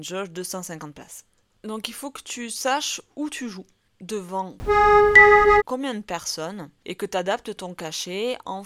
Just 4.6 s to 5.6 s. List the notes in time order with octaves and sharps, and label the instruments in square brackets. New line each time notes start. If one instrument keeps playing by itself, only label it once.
[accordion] G#4
[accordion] G#4 [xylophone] B6
[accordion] G#4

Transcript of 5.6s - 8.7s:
combien de personnes, et que tu adaptes ton cachet en